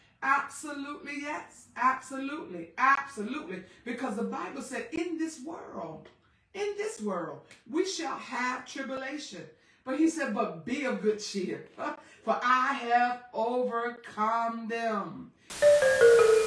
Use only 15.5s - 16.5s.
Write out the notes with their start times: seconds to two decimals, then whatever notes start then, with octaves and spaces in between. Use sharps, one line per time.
15.62 D5
15.82 C5
16.01 A#4
16.19 A4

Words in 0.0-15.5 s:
Absolutely, yes. Absolutely. Absolutely. Because the Bible said, in this world, in this world, we shall have tribulation. But he said, but be of good cheer, for I have overcome them